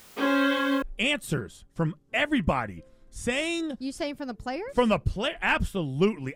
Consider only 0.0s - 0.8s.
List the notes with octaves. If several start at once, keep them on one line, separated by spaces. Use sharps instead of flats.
C#4 C5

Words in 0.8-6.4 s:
answers from everybody. Saying You saying from the players? from the play, absolutely.